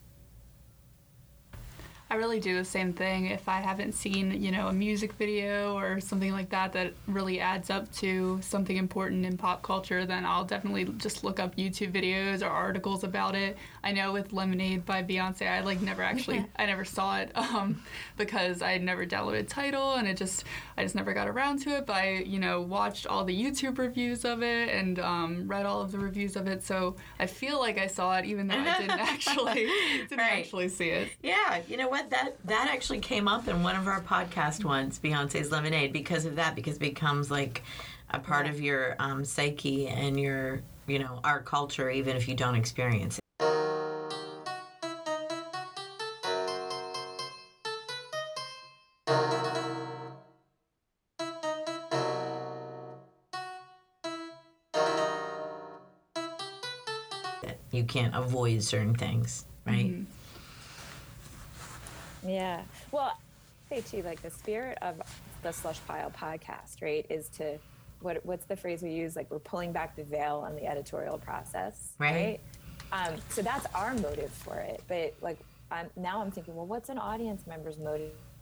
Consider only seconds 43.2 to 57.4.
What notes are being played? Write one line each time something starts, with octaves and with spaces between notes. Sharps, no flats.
D#2 D#3 F#3
G4
F#4
E4
D#4
E4
F#4
G4
A4
F#2 F#3 B4
C5
C5
C5
C5
A4
B4
D#5
C5
C2 C3 D#3 F#3 F#4
E4
F#4
E4
E4
D#4
E4
C2 B2 F#3 E4
F#4
E4
G2 D#3 F#3 D#4
E4
D#4
E4
G4
B4
A4
G4
F#4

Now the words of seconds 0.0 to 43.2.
I really do the same thing. If I haven't seen, you know, a music video or something like that that really adds up to something important in pop culture, then I'll definitely just look up YouTube videos or articles about it. I know with Lemonade by Beyonce, I like never actually, I never saw it um, because I never downloaded Tidal and it just, I just never got around to it. But I, you know, watched all the YouTube reviews of it and um, read all of the reviews of it. So I feel like I saw it, even though I didn't actually, didn't Right. actually see it. Yeah, you know what? That that actually came up in one of our podcast ones, Beyonce's Lemonade, because of that, because it becomes like a part Yeah. of your um, psyche and your you know our culture even if you don't experience